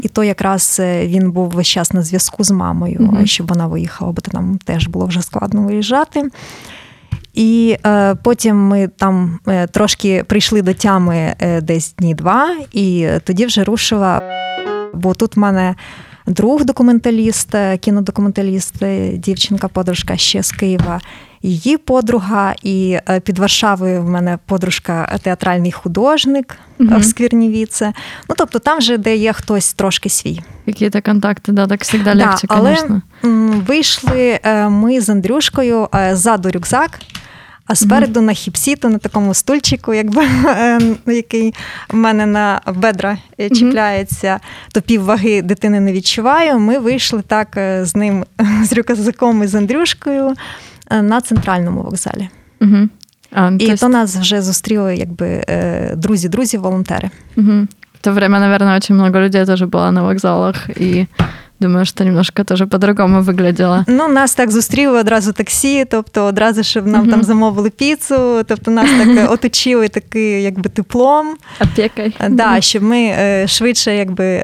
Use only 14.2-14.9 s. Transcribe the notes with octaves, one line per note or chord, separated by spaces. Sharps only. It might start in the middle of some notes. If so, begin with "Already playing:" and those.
Already playing: F#3 F#4
F#5
F#4
G#3 G#4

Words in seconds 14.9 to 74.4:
бо тут в мене друг документаліст, е, кінодокументаліст, е, дівчинка, подружка ще з Києва, її подруга, і е, під Варшавою в мене подружка е, театральний художник Мгм. в Сквірнівіце. Ну тобто там вже де є хтось трошки свій. Какие-то контакты, да, так Да, легче, але конечно. м, вийшли ми з Андрюшкою ззаду рюкзак. А спереду на хіпсіту, на такому стульчику, якби який в мене на бедра чіпляється, то півваги дитини не відчуваю. Ми вийшли так з ним, з рюкзаком і з Андрюшкою на центральному вокзалі. Угу. А, І то то, есть, нас вже зустріли якби е, друзі, друзі, волонтери. Угу. В то время, наверное, очень много людей тоже было на вокзалах, и думаю, что немножко тоже по-другому выглядело. Ну, нас так зустріли одразу таксі, тобто одразу, щоб нам Мгм. там замовили піцу, тобто нас так е, оточили таки, якби теплом. Опекой. Е, Да, щоб ми е, швидше якби